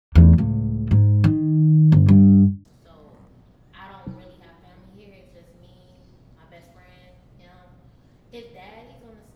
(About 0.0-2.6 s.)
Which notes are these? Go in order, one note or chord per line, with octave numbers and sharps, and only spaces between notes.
F1 E2
C#2 A2
G#2
D#3
G1
G2